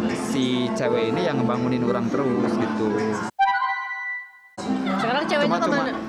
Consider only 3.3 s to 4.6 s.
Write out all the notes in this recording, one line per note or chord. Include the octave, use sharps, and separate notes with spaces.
G5
B5
F#6
C6
B6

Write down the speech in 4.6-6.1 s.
Sekarang ceweknya cuma cuma ke mana?